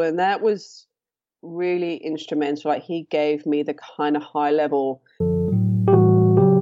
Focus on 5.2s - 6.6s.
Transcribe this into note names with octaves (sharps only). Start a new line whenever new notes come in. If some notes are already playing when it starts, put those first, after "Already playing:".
Already playing: F#2 D3 F3 A4
A2 F#3
G4
A2 E3 G3 F#4
C#3 F#3 G4